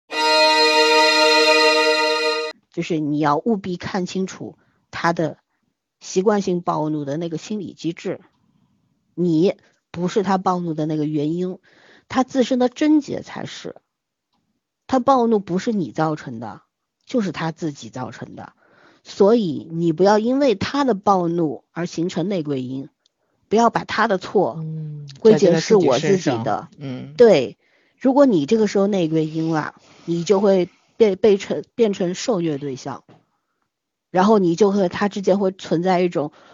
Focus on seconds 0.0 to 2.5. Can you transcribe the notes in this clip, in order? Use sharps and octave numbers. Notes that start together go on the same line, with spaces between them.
D#4 A#4 D#5 D#6 F6 B6